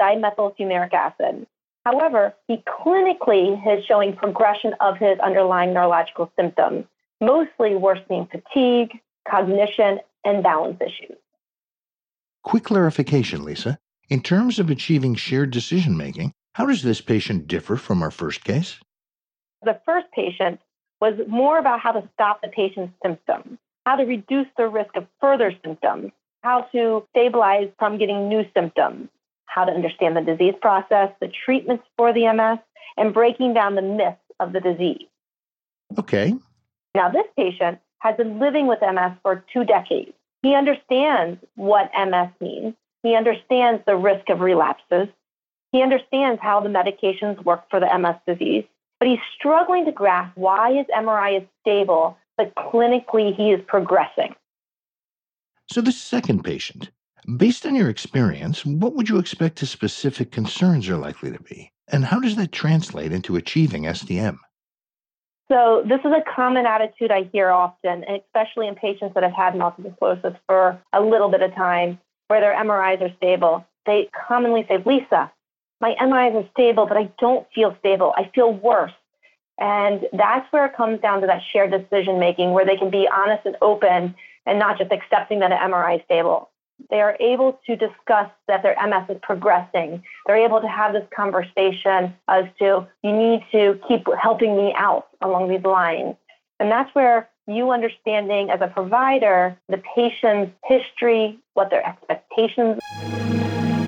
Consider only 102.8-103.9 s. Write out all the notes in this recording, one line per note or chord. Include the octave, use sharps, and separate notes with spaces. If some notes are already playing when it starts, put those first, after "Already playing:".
Already playing: G#5
G#2 E3 A#3